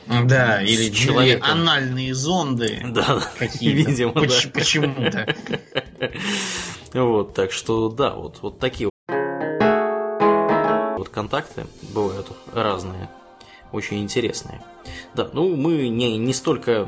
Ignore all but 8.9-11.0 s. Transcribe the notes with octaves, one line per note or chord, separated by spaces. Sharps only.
C#3 F3
D#3
A3 F#4 G#4 E5
E3 G#3 C#4
D#3 A#3 E4
A3 C#4